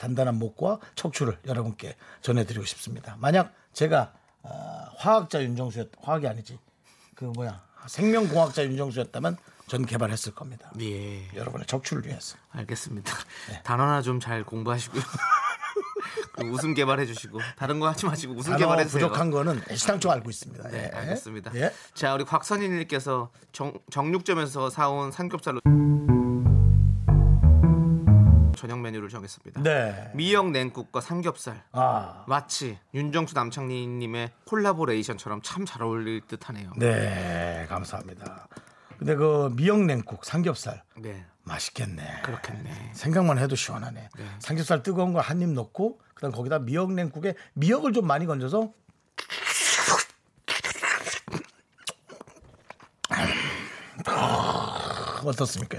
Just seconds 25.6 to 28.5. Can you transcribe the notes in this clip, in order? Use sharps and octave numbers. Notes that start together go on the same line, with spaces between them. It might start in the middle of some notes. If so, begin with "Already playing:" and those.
D3
B2
G1
G1
D#2
E3
G#2
D#2